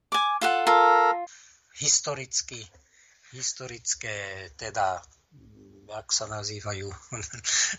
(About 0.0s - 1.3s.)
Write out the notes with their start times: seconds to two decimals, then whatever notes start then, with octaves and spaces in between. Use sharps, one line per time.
0.12 G#5 D6
0.41 F4 A4 F#5
0.67 F4 A4 A#4